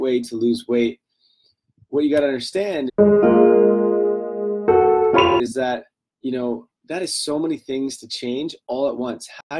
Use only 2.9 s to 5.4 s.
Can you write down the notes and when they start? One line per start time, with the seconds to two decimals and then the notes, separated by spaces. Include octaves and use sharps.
2.98 G#3
3.23 A#3 F4
4.68 F#4 A4
5.14 F4 G4 C#5 B5 F7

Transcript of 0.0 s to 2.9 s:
way to lose weight, what you got to understand